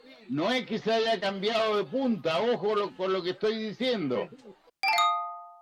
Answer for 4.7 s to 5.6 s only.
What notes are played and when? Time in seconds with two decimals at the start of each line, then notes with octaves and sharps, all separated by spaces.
4.83 G5
4.88 A5
4.93 F5
4.98 D#6